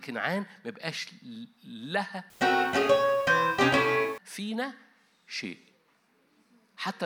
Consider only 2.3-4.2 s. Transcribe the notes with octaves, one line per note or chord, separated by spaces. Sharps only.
A3 C4 F#4 A#4
A3 C#4 F#4 G#4
C#5
E3 C5
C3 C#4 D#4 G4
A3 C#4 E4